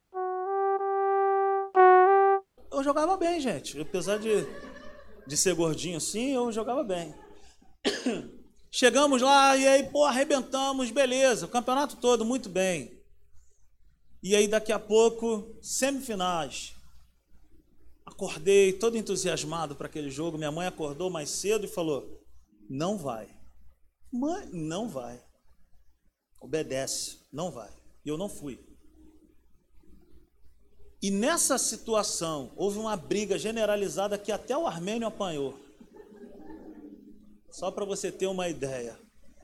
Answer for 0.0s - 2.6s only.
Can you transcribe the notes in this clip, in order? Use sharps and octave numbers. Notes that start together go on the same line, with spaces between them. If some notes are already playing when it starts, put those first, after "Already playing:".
F#4
G4
G4
F#4
G4